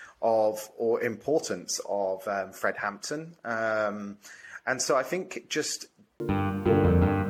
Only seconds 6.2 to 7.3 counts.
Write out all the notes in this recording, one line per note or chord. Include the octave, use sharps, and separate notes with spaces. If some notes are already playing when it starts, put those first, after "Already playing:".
Already playing: D3 A#3 F4
G2
G2 D3 A#3 F4
F2
G2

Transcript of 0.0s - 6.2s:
of or importance of um, Fred Hampton. Um, and so I think just